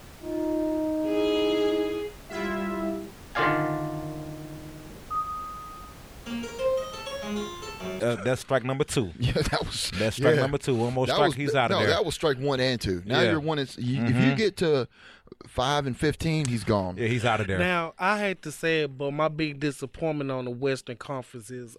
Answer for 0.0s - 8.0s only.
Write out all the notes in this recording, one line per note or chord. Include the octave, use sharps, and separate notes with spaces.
D#4 F4
E4 G#4
G3 E4 F4 E5
D3 D#3 F4 D5 F5 G#5
D#6
A#3
A#4
C5
D#5
A4
C#5
G#3
F4
A4
F#2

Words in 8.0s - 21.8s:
Uh, that's strike number two. Yeah, that was That's strike yeah. number two. One more That strike, was- he's out of no, there. that was strike one and two. Now Yeah. you're one. And, you, If you get to five and fifteen, he's gone. yeah, he's out of there. Now, I hate to say it, but my big disappointment on the Western Conference is